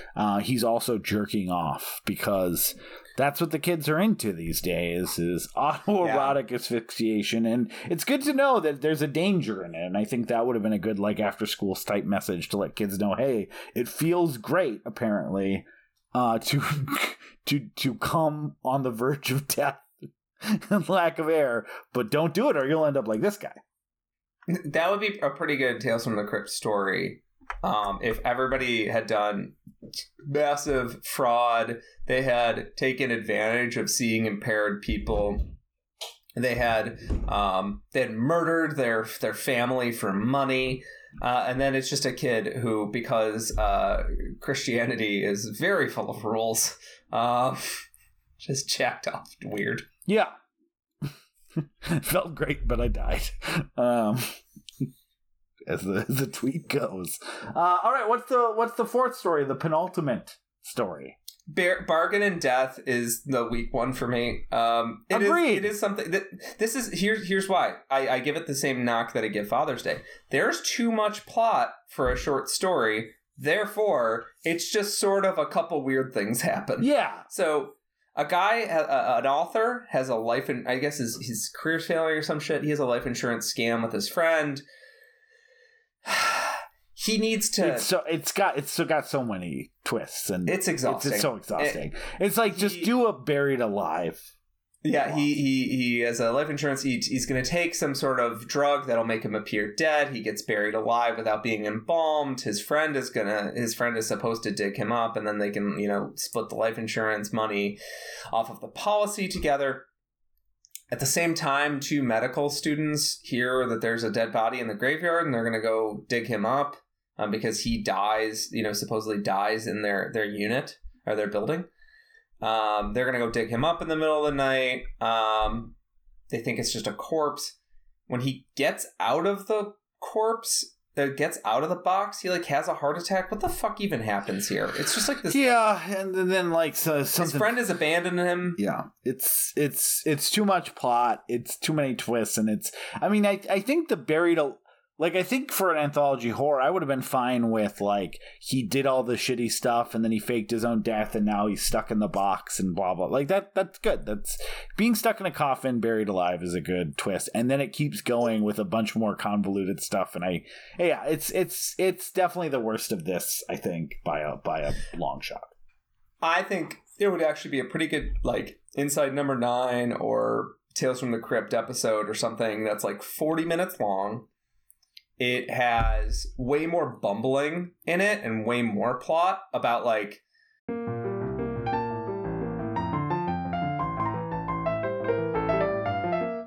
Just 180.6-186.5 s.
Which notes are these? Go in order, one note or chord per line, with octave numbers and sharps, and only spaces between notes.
A#3
A#2
G3
C2
A#3
A#2
G5
A#3 A5
A2
G3
A1
A#3
A2
F2 A#5
D3 C6
F3 A5
F2 G5
F2
F5
D3
A1 C6
A2 C6
A#5
E3
A1 A5
A1 C6
A2 E5
G3 C5
A2 C5
A#4
E3
A1 A4
G3 E5
D5
A2
G2 F5
F3
E5
A#3